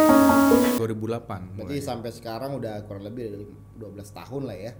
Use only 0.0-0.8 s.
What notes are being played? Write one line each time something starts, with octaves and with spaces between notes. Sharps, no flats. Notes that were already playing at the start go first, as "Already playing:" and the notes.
Already playing: D#4
C#4
C#4
B3